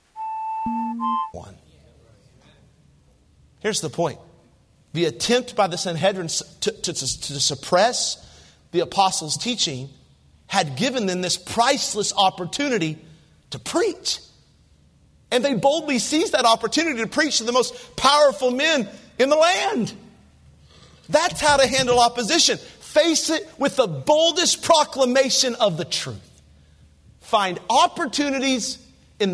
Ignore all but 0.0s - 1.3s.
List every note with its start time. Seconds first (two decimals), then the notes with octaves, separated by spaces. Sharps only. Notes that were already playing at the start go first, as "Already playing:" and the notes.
0.17 A5
0.66 A#3
1.00 A5 C6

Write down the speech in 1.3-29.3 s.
one. Here's the point. The attempt by the Sanhedrin to, to, to, to suppress the apostles' teaching had given them this priceless opportunity to preach. And they boldly seized that opportunity to preach to the most powerful men in the land. That's how to handle opposition. Face it with the boldest proclamation of the truth. Find opportunities in